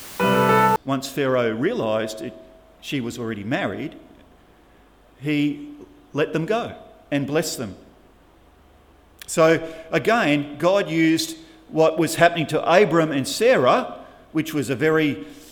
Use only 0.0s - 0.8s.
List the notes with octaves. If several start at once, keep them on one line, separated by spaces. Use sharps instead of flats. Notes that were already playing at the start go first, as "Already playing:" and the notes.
C3 G3 B4
A4
A4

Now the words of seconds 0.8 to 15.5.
once Pharaoh realised it she was already married, he let them go and blessed them. So again, God used what was happening to Abram and Sarah, which was a very